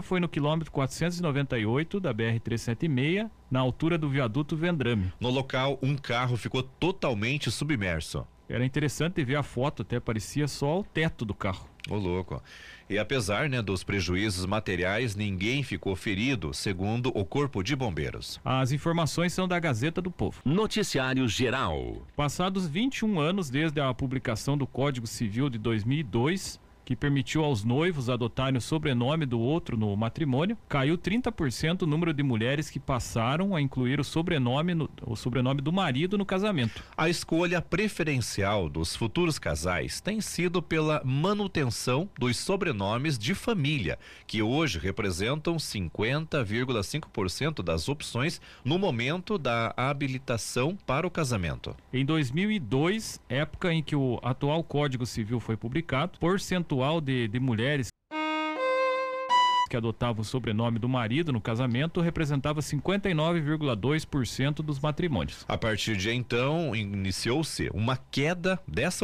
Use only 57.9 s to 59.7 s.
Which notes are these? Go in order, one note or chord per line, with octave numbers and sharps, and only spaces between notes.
D#4
C5
B5